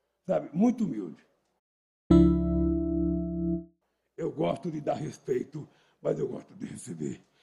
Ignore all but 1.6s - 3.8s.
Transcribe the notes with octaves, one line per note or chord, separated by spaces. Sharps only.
C#2 F3 D4 E4 E5